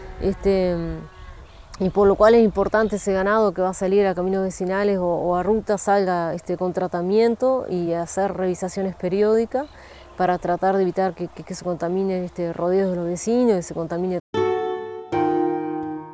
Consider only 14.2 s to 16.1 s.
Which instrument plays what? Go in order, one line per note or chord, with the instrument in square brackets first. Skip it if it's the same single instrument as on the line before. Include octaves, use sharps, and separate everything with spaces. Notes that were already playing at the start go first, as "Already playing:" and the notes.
[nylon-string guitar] F#4 A4
[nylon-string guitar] D#3 [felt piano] F4 G5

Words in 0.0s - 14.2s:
Este, y por lo cual es importante ese ganado que va a salir a caminos vecinales o, a rutas salga este, con tratamiento y hacer revisaciones periódicas para tratar de evitar que, se contamine este rodeos de los vecinos y se contamine